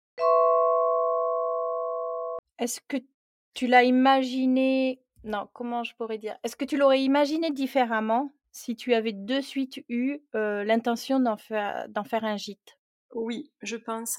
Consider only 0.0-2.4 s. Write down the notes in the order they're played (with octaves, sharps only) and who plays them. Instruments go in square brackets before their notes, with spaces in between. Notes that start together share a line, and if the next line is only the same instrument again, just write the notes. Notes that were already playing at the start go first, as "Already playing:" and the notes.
[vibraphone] B4 E5 C6 C#6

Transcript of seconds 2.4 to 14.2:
est-ce que tu l'as imaginé Non, comment je pourrais dire? Est-ce que tu l'aurais imaginé différemment? Si tu avais de suite eu l'intention d'en faire, d'en faire un gîte? Oui, je pense.